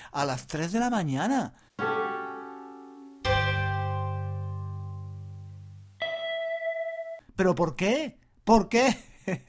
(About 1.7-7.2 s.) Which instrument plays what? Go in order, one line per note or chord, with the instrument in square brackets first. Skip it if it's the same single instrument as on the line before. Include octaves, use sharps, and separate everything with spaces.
[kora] C#4 F#4 G4 A4
[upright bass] G2 D3 [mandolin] G4 C5 D5
[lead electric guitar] E5